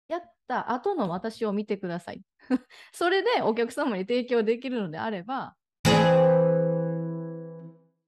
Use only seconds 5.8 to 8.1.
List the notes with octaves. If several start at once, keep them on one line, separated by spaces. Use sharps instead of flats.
E3 C4 G#4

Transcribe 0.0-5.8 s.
た後の私を見てください。それでお客様に提供できるのであれば、